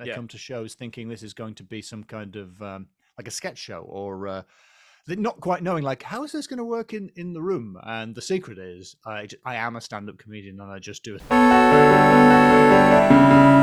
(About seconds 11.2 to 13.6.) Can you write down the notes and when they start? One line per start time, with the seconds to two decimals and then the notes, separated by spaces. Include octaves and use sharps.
11.31 B3 A4 C#5
11.51 F#4
11.71 D3
11.91 G3
12.11 B3
12.30 F#4
12.51 D3
12.71 G3
12.91 D4 E4
13.10 C#3
13.31 C#3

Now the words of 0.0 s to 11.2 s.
they Yeah. come to shows thinking this is going to be some kind of um, like a sketch show or uh, not quite knowing like how is this going to work in in the room? And the secret is i i am a stand-up comedian and i just do a